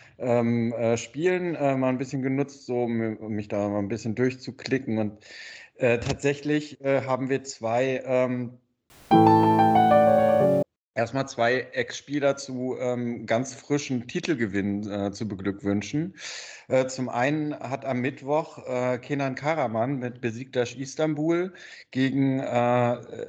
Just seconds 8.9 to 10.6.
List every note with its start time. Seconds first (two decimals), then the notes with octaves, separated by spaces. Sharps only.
9.11 A2 E3 A3 G5
9.27 A5
9.43 A5
9.59 G5
9.75 F#5
9.91 D5
10.07 C#5
10.18 C#5
10.29 D5
10.39 C#3 F#3 C#4 D5